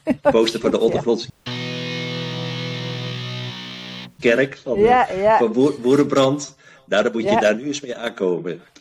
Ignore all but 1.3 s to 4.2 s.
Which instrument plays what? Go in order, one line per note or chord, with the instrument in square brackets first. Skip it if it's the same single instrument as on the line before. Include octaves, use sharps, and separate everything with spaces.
[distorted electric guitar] B1 D#4 [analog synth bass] B2 [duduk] E3